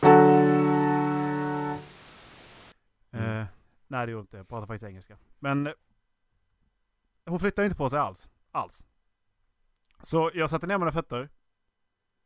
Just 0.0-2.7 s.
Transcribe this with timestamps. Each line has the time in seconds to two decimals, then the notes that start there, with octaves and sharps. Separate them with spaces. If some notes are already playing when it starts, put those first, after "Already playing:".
0.03 D3 F#3 F#4 A4